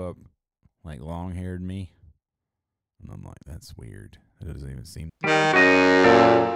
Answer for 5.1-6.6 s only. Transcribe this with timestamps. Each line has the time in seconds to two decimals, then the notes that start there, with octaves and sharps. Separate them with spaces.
5.24 D#3 G3
5.53 F#2 F#4 D#5
6.04 A#2 A#3 A4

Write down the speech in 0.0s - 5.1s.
up, like long haired me, and I'm like, that's weird. It doesn't even seem